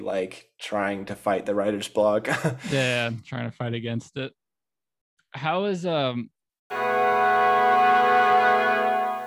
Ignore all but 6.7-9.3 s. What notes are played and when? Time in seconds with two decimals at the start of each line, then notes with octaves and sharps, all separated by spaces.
6.71 B2 A3 B3 G#4 F#5